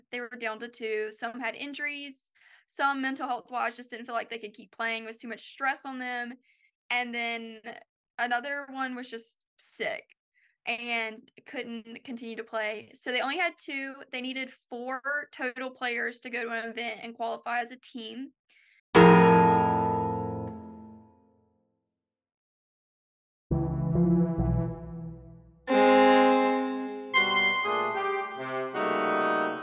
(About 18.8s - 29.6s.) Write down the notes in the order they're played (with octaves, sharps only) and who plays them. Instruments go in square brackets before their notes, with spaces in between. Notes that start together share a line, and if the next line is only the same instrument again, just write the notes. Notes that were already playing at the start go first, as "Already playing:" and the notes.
[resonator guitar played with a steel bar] F2 A2 G#4 A#4
[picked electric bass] C#2 [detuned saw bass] E3
[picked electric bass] F3
B1
[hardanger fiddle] G#3 C4
[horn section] B2 G3 F#4 C6
A#2 A3 D4 G#4 C6
G4
C3
C#3 G3 A3 A#3 D#4 F#4